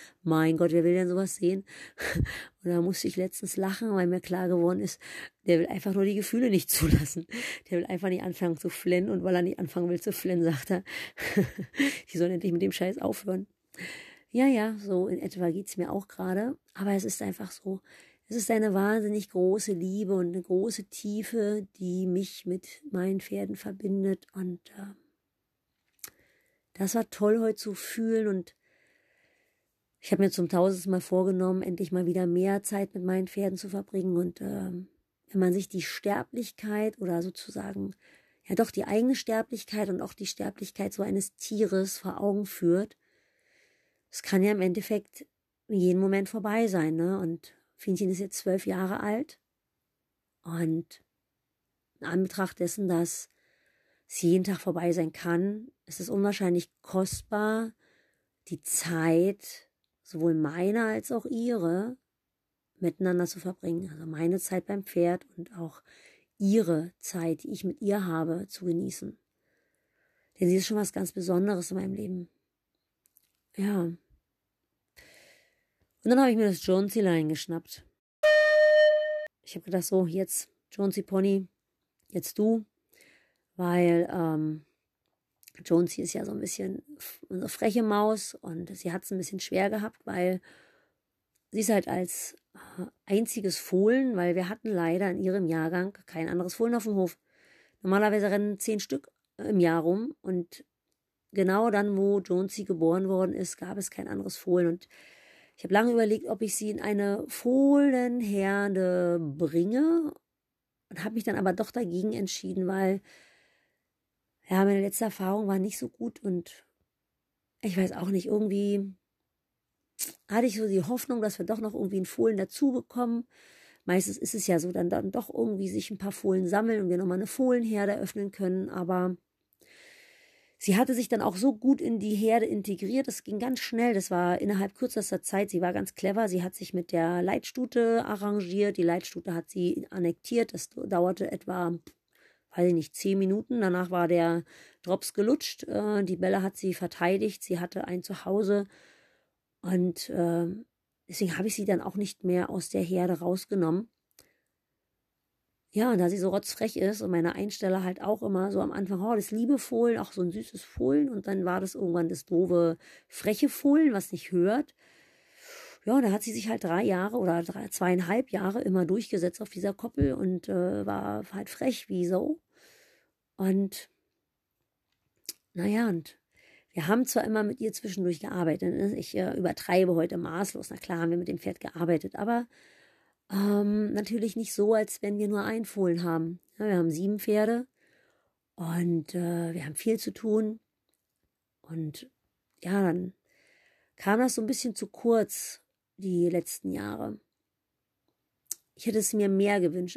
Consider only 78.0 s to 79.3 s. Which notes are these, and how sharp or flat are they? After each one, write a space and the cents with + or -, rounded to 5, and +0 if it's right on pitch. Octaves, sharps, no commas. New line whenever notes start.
D#5 -35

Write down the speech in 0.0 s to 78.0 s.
Mein Gott, wer will denn sowas sehen? Und da musste ich letztens lachen, weil mir klar geworden ist, der will einfach nur die Gefühle nicht zulassen. Der will einfach nicht anfangen zu flennen und weil er nicht anfangen will zu flennen, sagt er, die sollen endlich mit dem Scheiß aufhören. Ja, ja, so in etwa geht's mir auch gerade. Aber es ist einfach so, es ist eine wahnsinnig große Liebe und eine große Tiefe, die mich mit meinen Pferden verbindet. Und äh, das war toll heute zu fühlen. Und ich habe mir zum tausendsten Mal vorgenommen, endlich mal wieder mehr Zeit mit meinen Pferden zu verbringen. Und äh, wenn man sich die Sterblichkeit oder sozusagen ja doch die eigene Sterblichkeit und auch die Sterblichkeit so eines Tieres vor Augen führt, es kann ja im Endeffekt jeden Moment vorbei sein, ne? Und Fienchen ist jetzt zwölf Jahre alt. Und in Anbetracht dessen, dass es jeden Tag vorbei sein kann, ist es unwahrscheinlich kostbar, die Zeit, sowohl meine als auch ihre, miteinander zu verbringen. Also meine Zeit beim Pferd und auch ihre Zeit, die ich mit ihr habe, zu genießen. Denn sie ist schon was ganz Besonderes in meinem Leben. Ja. Und dann habe ich mir das Jonesy-Line geschnappt.